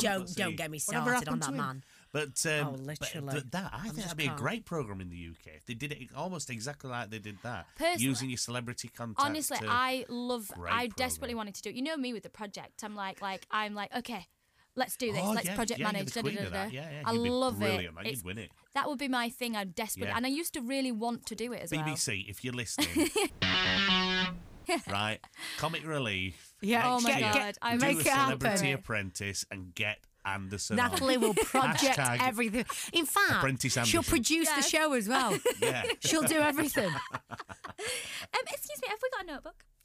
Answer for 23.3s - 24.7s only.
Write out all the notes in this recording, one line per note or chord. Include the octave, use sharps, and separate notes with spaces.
F#2
F#3
F#2
G3
F#3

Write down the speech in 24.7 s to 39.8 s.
right? Comic Relief. Yeah, Oh my get- God, I do make a it happen. Celebrity Apprentice and get Anderson. on. Natalie will project Hashtag everything. In fact, she'll Anderson. produce the show as well. Yeah. she'll do everything. um, excuse me have we got a notebook do we